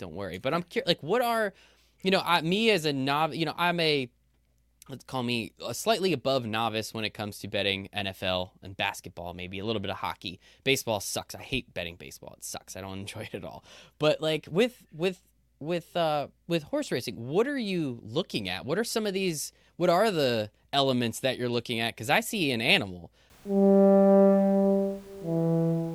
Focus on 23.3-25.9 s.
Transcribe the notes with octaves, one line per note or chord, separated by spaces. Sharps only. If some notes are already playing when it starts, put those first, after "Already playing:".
G3
E3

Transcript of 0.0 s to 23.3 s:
Don't worry. But I'm curious, like what are you know, I, me as a novice, you know, I'm a let's call me a slightly above novice when it comes to betting NFL and basketball, maybe a little bit of hockey. Baseball sucks. I hate betting baseball. It sucks. I don't enjoy it at all. But like with with with uh with horse racing, what are you looking at? What are some of these what are the elements that you're looking at cuz I see an animal